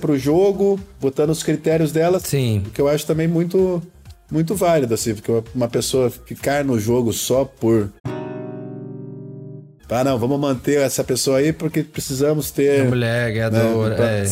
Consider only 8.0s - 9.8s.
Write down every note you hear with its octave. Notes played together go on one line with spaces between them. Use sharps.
B2 D3 F#3 G3 D#4 F#4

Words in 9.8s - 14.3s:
Ah, não, vamos manter essa pessoa aí porque precisamos ter. Uma mulher ganhadora, pra- é.